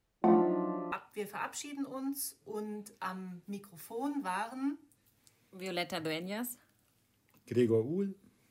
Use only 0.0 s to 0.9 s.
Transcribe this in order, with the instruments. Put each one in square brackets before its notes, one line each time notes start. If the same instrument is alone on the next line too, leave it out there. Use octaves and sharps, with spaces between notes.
[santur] F3 D4 E5 [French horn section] F#3 D#4 [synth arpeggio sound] A3 F4 F#5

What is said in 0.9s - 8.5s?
wir verabschieden uns und am Mikrofon waren Violetta Dueñas, Gregor Uhl